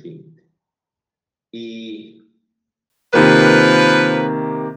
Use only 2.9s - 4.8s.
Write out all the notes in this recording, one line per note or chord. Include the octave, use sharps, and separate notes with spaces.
C3 D#3 F3 A#3 A#4 B4